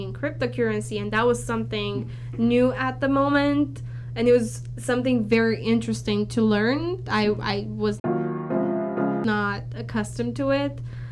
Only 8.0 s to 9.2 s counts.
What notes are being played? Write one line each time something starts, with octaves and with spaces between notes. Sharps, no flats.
D#2 D#3 F#3 F4
C#2 C3 F3 F4
C#2 C#3 F3 F4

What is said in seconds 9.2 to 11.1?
not accustomed to it.